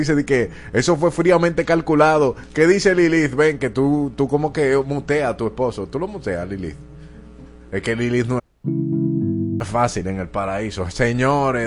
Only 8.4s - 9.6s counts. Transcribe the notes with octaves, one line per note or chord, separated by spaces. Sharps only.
C#3 E3 G#3 C#4 E4
C#3 E3 G#3 C#4 E4
G#2 D#3 G3 B3 E4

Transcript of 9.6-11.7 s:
es fácil en el paraíso. Señores,